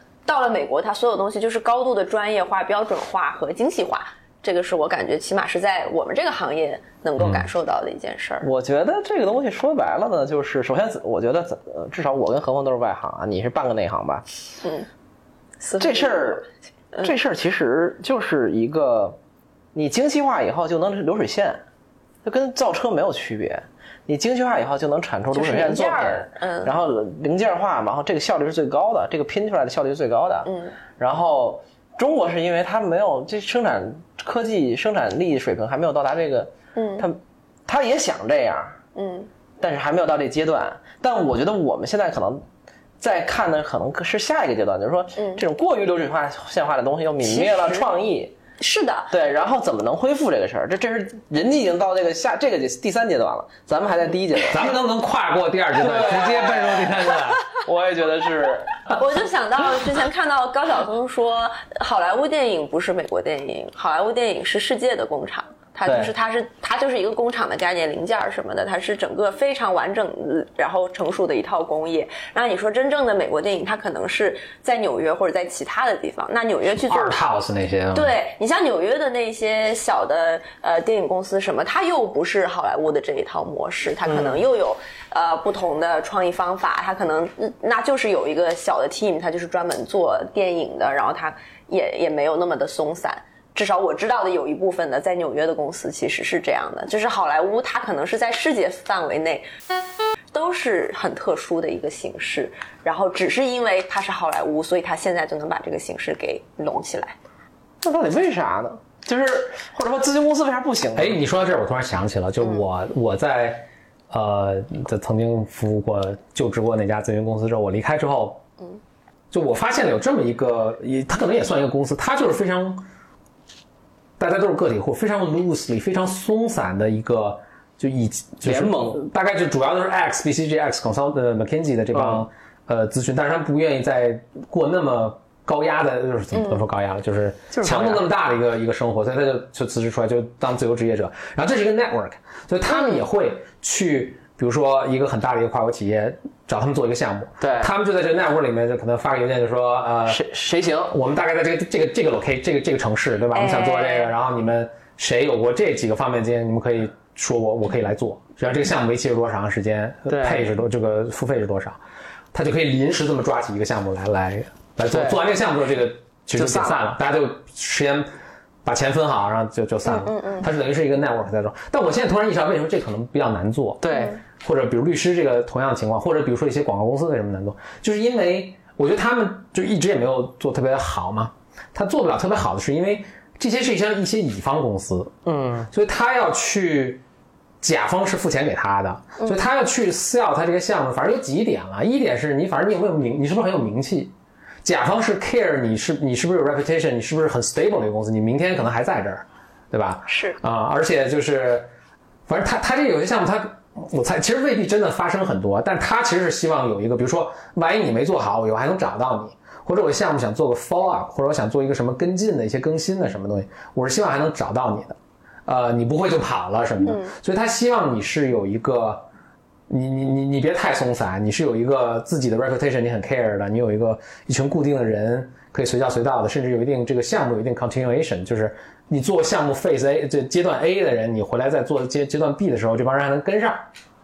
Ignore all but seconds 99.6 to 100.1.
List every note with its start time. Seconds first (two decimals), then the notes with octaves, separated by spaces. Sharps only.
99.69 F#4
99.99 A4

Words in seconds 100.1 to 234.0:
都是很特殊的一个形式，然后只是因为它是好莱坞，所以它现在就能把这个形式给拢起来。那到底为啥呢？就是或者说咨询公司为啥不行呢？哎，你说到这儿，我突然想起了，就我、我在呃，就曾经服务过、就职过那家咨询公司之后，我离开之后，嗯，就我发现了有这么一个，也它可能也算一个公司，它就是非常，大家都是个体户，非常 loosely、非常松散的一个，就以就是联盟大概就主要都是 X、BCG、X Consult、呃 McKinsey 的这帮、呃咨询，但是他们不愿意再过那么。高压的，就是怎么能说高压了？就是就是强度那么大的一个一个生活，所以他就就辞职出来，就当自由职业者。然后这是一个 network，所以他们也会去，比如说一个很大的一个跨国企业 找他们做一个项目，对他们就在这个 network 里面就可能发个邮件就说，呃，谁谁行？我们大概在这个这个这个 locate 这个这个城市，对吧？我们想做这个，哎然后你们谁有过这几个方面经验，你们可以说我我可以来做，只要这个项目为期是多长时间，对配是多这个付费是多少，他就可以临时这么抓起一个项目来来来做，做完这个项目之后，这个其实就散了解散了，大家就时间把钱分好，然后就就散了。嗯嗯，它是等于是一个 network 在做。但我现在突然意识到，为什么这可能比较难做？对，或者比如律师这个同样的情况，或者比如说一些广告公司为什么难做，就是因为我觉得他们就一直也没有做特别好嘛。他做不了特别好的是因为这些是一些一些乙方公司，嗯，所以他要去 甲方是付钱给他的，所以他要去 sell 他这个项目，反正有几点了。一点是你反正你有没有名，你是不是很有名气？甲方是 care 你是你是不是有 reputation，你是不是很 stable 的一个公司，你明天可能还在这儿，对吧？是啊、而且就是，反正他他这个有些项目他。我猜其实未必真的发生很多，但他其实是希望有一个，比如说，万一你没做好，我以后还能找到你，或者我项目想做个 follow up，或者我想做一个什么跟进的一些更新的什么东西，我是希望还能找到你的，呃，你不会就跑了什么的，所以他希望你是有一个，你你你你别太松散，你是有一个自己的 reputation，你很 care 的，你有一个一群固定的人可以随叫随到的，甚至有一定这个项目有一定 continuation，就是 你做项目 phase A 这阶段 A 的人，你回来再做阶阶段 B 的时候，这帮人还能跟上，